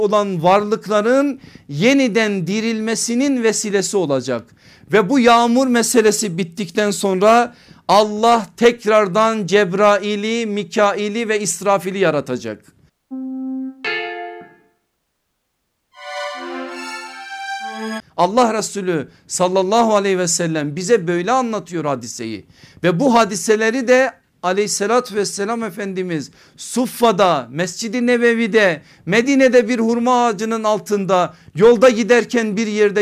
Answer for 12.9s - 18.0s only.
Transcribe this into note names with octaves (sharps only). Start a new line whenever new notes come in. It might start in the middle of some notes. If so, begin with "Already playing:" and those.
C4
F4 G#4 A4 F5
D5 F#5 B5 C6
C4 F4
A5 E6 F6 C#7 E7
G5
A3 G#6